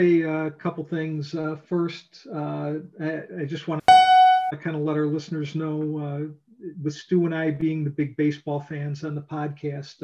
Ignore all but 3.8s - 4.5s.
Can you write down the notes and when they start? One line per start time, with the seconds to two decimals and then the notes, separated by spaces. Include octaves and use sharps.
3.88 F#5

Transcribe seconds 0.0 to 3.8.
a uh, couple things. Uh, first, uh, I, I, just want